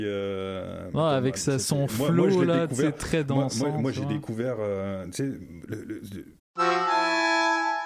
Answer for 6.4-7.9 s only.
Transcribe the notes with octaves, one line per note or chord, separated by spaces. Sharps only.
F3 F#4 E6
E4 G#5 A5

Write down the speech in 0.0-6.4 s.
Ouais, Method avec Man. sa- son flow, là, c'est très dansant, Moi, j'ai découvert, tu sais, le, le,